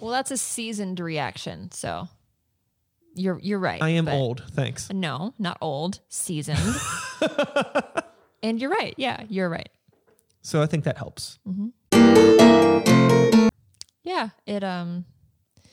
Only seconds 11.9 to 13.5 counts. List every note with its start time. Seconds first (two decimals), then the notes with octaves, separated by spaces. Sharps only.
11.92 G2 E3 A#3 G4
12.15 A4
12.39 G2 E3 A#3 E5
12.62 G5
12.86 C3 F3 A3 C5
13.09 A#4
13.32 A3 A#4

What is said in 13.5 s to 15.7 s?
Yeah, it um